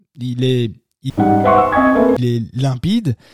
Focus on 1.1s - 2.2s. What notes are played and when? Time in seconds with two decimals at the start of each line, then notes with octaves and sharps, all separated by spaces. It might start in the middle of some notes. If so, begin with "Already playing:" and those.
1.17 G#2 G3 F#5
1.44 B4 C5 E5 F#5 C6 C#6
1.58 E6
1.72 C4 D#5 G#5 C#6 G#6
1.94 A3 A#3 C4 A4 B4 E5